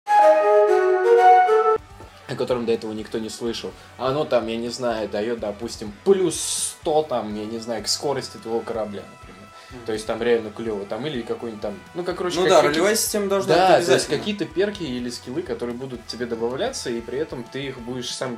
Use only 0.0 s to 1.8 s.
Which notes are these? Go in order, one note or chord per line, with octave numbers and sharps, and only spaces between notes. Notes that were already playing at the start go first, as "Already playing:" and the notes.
G#5
D#5
G#4
F#4
A#4
F#5
A4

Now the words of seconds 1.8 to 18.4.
о котором до этого никто не слышал. Оно там, я не знаю, дает, допустим, плюс 100 там, я не знаю, к скорости твоего корабля, например. То есть там реально клево. Там или какой-нибудь там, ну, как, короче, Ну как- да, какие- ролевая система должна да, быть то есть какие-то перки или скиллы, которые будут тебе добавляться, и при этом ты их будешь сам